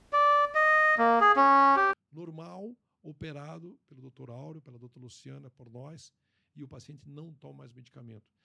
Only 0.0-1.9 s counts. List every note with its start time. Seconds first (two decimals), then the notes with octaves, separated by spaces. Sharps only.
0.13 D5
0.55 D#5
0.98 A#3
1.21 G#4
1.36 C#4
1.76 G4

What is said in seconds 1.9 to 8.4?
normal, operado pelo Dr. Áureo, pela doutora Luciana, por nós, e o paciente não toma mais medicamento.